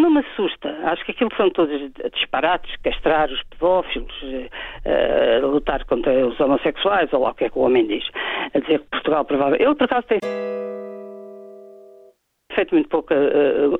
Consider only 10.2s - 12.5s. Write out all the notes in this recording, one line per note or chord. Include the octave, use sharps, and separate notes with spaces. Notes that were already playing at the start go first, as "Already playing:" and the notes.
G#3 G4 B4 E5